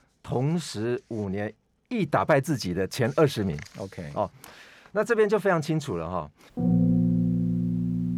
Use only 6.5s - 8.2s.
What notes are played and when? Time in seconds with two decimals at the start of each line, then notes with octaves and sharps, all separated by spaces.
6.57 A#1 A#2 F3 B3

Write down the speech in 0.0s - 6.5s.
同时五年一打败自己的前二十名。OK 哦。那这边就非常清楚了哈，